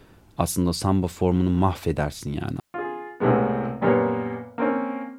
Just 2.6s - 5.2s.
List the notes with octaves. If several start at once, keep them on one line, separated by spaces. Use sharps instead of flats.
F4 G#4
C2 A2 C3 G#3 B3
F#2 A#2 G3 A#3 B3 C#5
A#3 C4 C#4